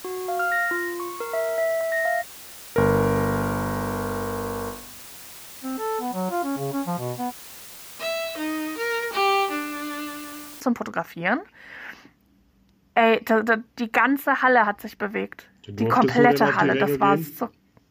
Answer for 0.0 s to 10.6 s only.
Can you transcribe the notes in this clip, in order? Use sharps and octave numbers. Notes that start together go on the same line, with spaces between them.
F#4
F5
F6
A#6
F4
C#6
A#4
E5
E5
E5
A#6
F5
G1 A#4
C4
A4
B3
F#3
F4
C#4
C#3
C#4
F3
B2
B3
E5
D#4
A#4
G4
D4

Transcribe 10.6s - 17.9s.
zum Fotografieren. Ey, da, da, die ganze Halle hat sich bewegt. Die komplette Halle. Das war so.